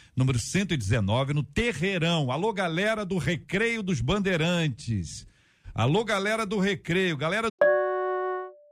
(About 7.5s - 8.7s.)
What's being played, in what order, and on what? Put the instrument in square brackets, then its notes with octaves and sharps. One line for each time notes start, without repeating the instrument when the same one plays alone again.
[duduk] F#4 [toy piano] D5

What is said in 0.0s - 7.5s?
número 119, no Terreirão. Alô, galera do Recreio dos Bandeirantes. Alô, galera do Recreio, galera